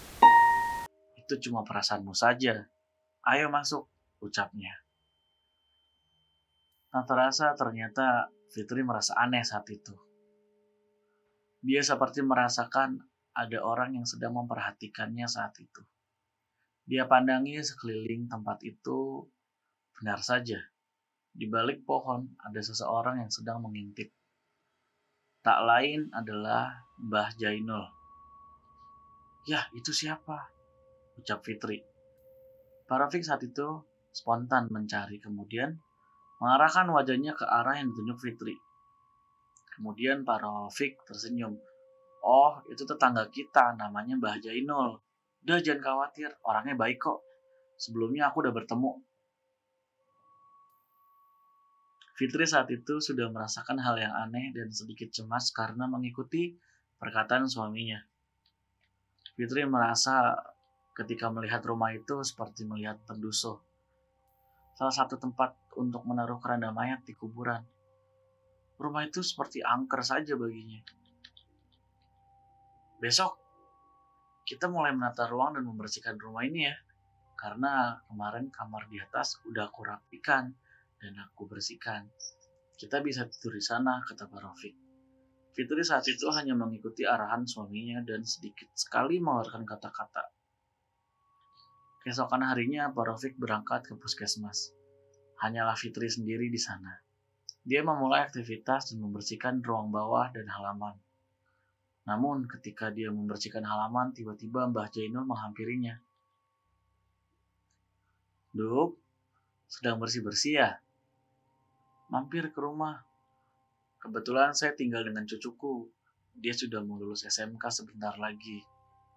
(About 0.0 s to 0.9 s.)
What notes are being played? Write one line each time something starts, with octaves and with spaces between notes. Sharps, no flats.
A#5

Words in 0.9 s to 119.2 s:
itu cuma perasaanmu saja. Ayo masuk, ucapnya. Tak terasa ternyata Fitri merasa aneh saat itu. Dia seperti merasakan ada orang yang sedang memperhatikannya saat itu. Dia pandangi sekeliling tempat itu Benar saja, di balik pohon ada seseorang yang sedang mengintip. Tak lain adalah Mbah Jainul. Ya, itu siapa? Ucap Fitri. Pak Rafiq saat itu spontan mencari kemudian mengarahkan wajahnya ke arah yang ditunjuk Fitri. Kemudian Pak Rafiq tersenyum. Oh, itu tetangga kita, namanya Mbah Jainul. Udah jangan khawatir, orangnya baik kok. Sebelumnya aku udah bertemu, Fitri saat itu sudah merasakan hal yang aneh dan sedikit cemas karena mengikuti perkataan suaminya. Fitri merasa ketika melihat rumah itu seperti melihat penduso. Salah satu tempat untuk menaruh keranda mayat di kuburan. Rumah itu seperti angker saja baginya. Besok, kita mulai menata ruang dan membersihkan rumah ini ya. Karena kemarin kamar di atas udah aku rapikan dan aku bersihkan. Kita bisa tidur di sana, kata Pak Rafiq. Fitri saat itu hanya mengikuti arahan suaminya dan sedikit sekali mengeluarkan kata-kata. Keesokan harinya, Pak Rofik berangkat ke puskesmas. Hanyalah Fitri sendiri di sana. Dia memulai aktivitas dan membersihkan ruang bawah dan halaman. Namun, ketika dia membersihkan halaman, tiba-tiba Mbah Jainul menghampirinya. Duk, sedang bersih-bersih ya? Mampir ke rumah. Kebetulan saya tinggal dengan cucuku. Dia sudah mau lulus SMK sebentar lagi.